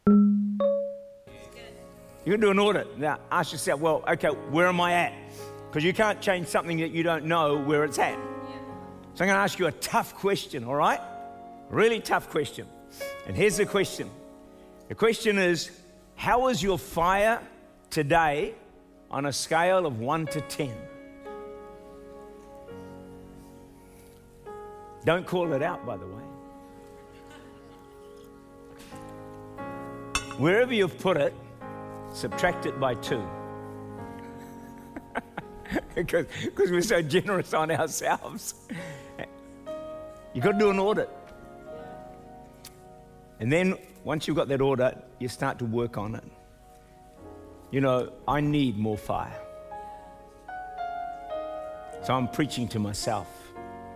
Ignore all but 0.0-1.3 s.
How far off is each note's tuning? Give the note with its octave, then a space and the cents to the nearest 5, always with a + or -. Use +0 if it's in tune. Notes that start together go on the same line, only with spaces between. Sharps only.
G#3 -25
C#5 +25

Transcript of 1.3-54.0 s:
You're going to do an audit. Now, ask yourself, well, okay, where am I at? Because you can't change something that you don't know where it's at. So I'm going to ask you a tough question, all right? Really tough question. And here's the question the question is, how is your fire today on a scale of 1 to 10? Don't call it out, by the way. Wherever you've put it, subtract it by two. because, we're so generous on ourselves. You've got to do an audit. And then once you've got that audit, you start to work on it. You know, I need more fire. So I'm preaching to myself